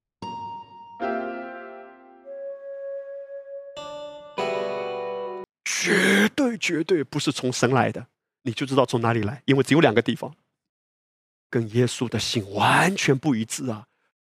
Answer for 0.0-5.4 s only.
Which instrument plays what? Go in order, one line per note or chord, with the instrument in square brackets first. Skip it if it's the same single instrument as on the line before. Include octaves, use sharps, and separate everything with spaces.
[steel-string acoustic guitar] A#5
[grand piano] A#3 C4 F4 G4 E5
[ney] C#5
[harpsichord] D4
[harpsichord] G3 G#4 E5 [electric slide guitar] F#4 B4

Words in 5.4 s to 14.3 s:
绝对绝对不是从神来的，你就知道从哪里来，因为只有两个地方跟耶稣的心完全不一致啊。